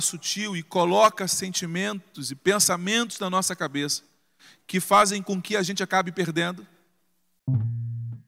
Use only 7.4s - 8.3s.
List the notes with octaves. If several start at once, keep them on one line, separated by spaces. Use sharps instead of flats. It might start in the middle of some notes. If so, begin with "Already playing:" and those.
C3
A2
A#2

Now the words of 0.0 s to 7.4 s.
sutil e coloca sentimentos e pensamentos na nossa cabeça que fazem com que a gente acabe perdendo?